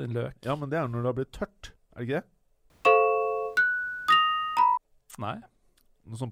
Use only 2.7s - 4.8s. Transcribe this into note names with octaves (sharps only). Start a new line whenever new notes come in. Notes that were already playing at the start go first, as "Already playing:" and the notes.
A4 C5 F5 C#6 E7
F#6
D#6 A#6 F7
A#5 B5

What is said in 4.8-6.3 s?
Nei? Noe sånn